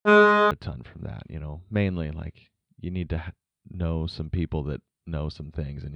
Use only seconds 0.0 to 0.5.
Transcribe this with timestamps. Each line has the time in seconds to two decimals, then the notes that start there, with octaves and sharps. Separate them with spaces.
0.06 G#3